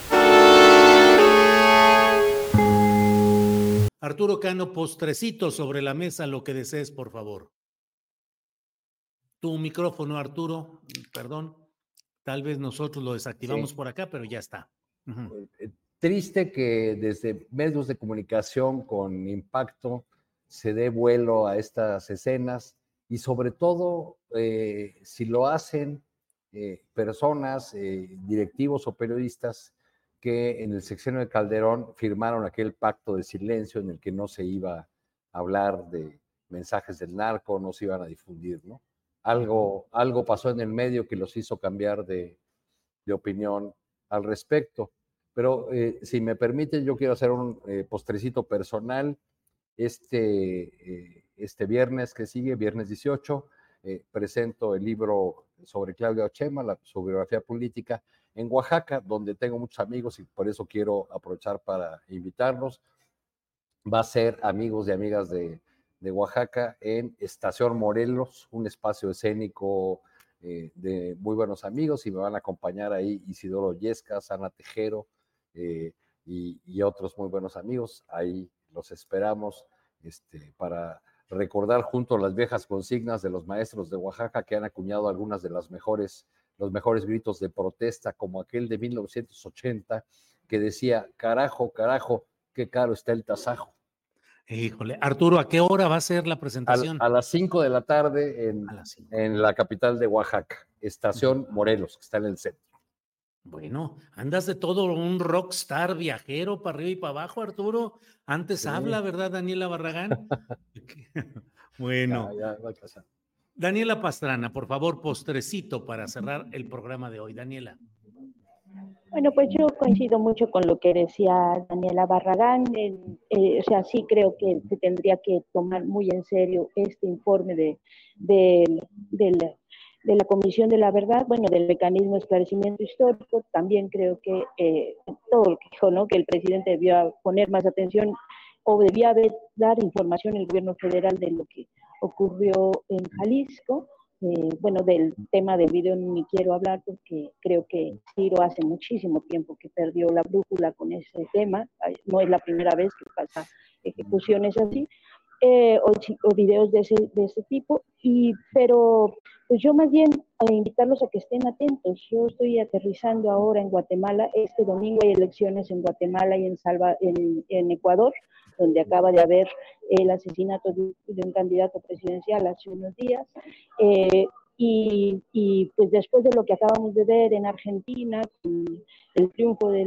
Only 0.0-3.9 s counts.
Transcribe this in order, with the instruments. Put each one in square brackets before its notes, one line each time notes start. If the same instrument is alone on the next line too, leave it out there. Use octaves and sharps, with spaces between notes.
[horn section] D#3 A3 D4 F#4 A4
A3 G#4 C#5
[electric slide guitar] G#2 G#4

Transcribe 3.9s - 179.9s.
Arturo Cano, postrecito sobre la mesa, lo que desees, por favor. Tu micrófono, Arturo, perdón. Tal vez nosotros lo desactivamos por acá, pero ya está. Triste que desde medios de comunicación con impacto se dé vuelo a estas escenas y sobre todo eh, si lo hacen personas, directivos o periodistas que en el sexenio de Calderón firmaron aquel pacto de silencio en el que no se iba a hablar de mensajes del narco, no se iban a difundir, ¿no? Algo, algo pasó en el medio que los hizo cambiar de, opinión al respecto. Pero eh, si me permiten, yo quiero hacer un eh, postrecito personal. Este, eh, este viernes que sigue, viernes 18, presento el libro sobre Claudia Ochema, su biografía política, en Oaxaca, donde tengo muchos amigos y por eso quiero aprovechar para invitarlos. Va a ser amigos y amigas de, Oaxaca en Estación Morelos, un espacio escénico de muy buenos amigos y me van a acompañar ahí Isidoro Yescas, Ana Tejero eh, y, otros muy buenos amigos. Ahí los esperamos este, para recordar junto a las viejas consignas de los maestros de Oaxaca que han acuñado algunas de las mejores los mejores gritos de protesta, como aquel de 1980, que decía, carajo, carajo, qué caro está el tasajo. Híjole, Arturo, ¿a qué hora va a ser la presentación? A, las 5 de la tarde en, en, la capital de Oaxaca, Estación Morelos, que está en el centro. Bueno, andas de todo un rockstar viajero para arriba y para abajo, Arturo. Antes habla, ¿verdad, Daniela Barragán? bueno. Ya, ya va a pasar. Daniela Pastrana, por favor, postrecito para cerrar el programa de hoy. Daniela. Bueno, pues yo coincido mucho con lo que decía Daniela Barragán. Eh, o sea, sí creo que se tendría que tomar muy en serio este informe de, de, la Comisión de la Verdad, bueno, del mecanismo de esclarecimiento histórico. También creo que eh, todo lo que dijo, ¿no? Que el presidente debió poner más atención o debía dar información al gobierno federal de lo que ocurrió en Jalisco. Eh, bueno, del tema del video ni quiero hablar porque creo que Ciro hace muchísimo tiempo que perdió la brújula con ese tema. No es la primera vez que pasa ejecuciones así. Eh, o, videos de ese, de ese tipo, y, pero pues yo más bien a invitarlos a que estén atentos. Yo estoy aterrizando ahora en Guatemala, este domingo hay elecciones en Guatemala y en, Salva, en, Ecuador, donde acaba de haber el asesinato de, un candidato presidencial hace unos días. Eh, y, y, pues después de lo que acabamos de ver en Argentina, el triunfo de